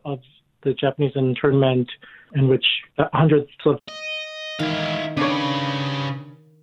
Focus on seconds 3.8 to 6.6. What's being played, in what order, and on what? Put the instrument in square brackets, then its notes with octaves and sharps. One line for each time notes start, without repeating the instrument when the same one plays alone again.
[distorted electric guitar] D#5
[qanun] D#3 [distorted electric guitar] E3 G#3 [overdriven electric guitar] E4 F5
[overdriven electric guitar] C#3 [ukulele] D4 C#5 [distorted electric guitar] G4 B4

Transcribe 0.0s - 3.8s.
of the Japanese internment in which hundreds of